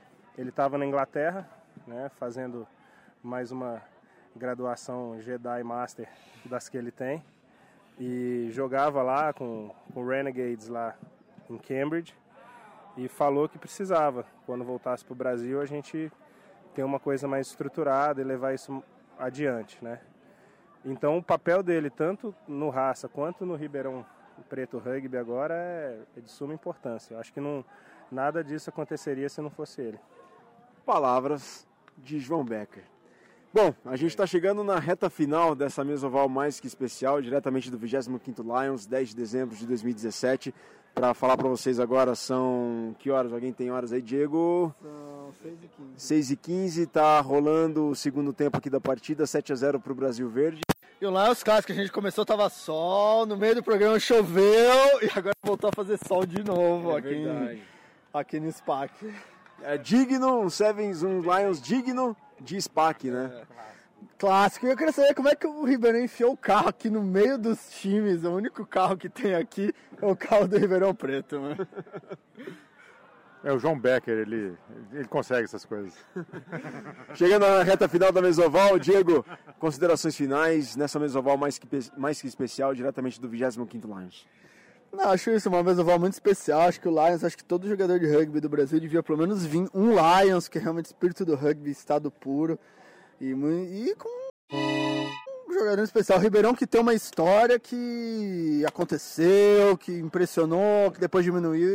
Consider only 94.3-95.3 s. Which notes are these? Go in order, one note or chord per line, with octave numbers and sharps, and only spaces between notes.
C#3 D#4 A5 B5 D#6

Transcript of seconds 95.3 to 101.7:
um jogador especial, Ribeirão, que tem uma história que aconteceu, que impressionou, que depois diminuiu